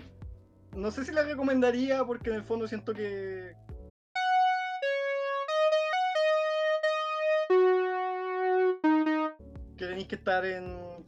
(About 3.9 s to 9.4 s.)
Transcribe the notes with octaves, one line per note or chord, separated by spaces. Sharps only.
F#5
C#5
D#5
D#5
F#5
D#5
D#5
F#4
D#4
D#4